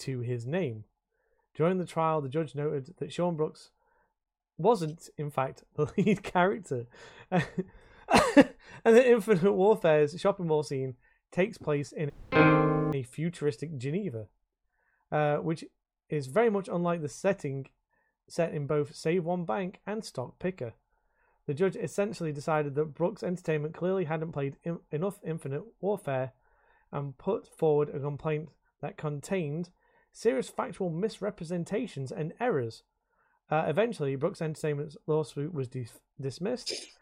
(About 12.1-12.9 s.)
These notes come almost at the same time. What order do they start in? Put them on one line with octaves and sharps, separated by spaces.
C4 D#3 D3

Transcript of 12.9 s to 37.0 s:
a futuristic Geneva, uh, which is very much unlike the setting set in both Save One Bank and Stock Picker. The judge essentially decided that Brooks Entertainment clearly hadn't played in- enough Infinite Warfare and put forward a complaint that contained serious factual misrepresentations and errors. Uh, eventually, Brooks Entertainment's lawsuit was dis- dismissed,